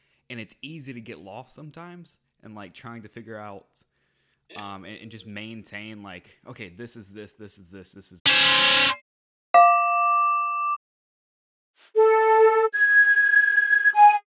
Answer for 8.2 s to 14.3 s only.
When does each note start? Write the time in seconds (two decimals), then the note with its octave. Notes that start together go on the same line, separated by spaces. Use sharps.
8.26 C#4 C5
9.54 F5 D6
11.96 A4
12.74 G#6
13.94 G#5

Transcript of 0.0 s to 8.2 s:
and it's easy to get lost sometimes, and like trying to figure out. Um, and, and just maintain like okay this is this this is this this is